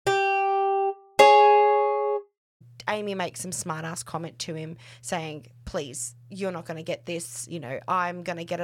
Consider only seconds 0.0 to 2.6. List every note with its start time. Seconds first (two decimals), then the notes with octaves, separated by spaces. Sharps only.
0.07 G4
1.19 G#4 C#5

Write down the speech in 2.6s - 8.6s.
Amy makes some smart ass comment to him saying, Please, you're not going to get this. You know, I'm going to get it.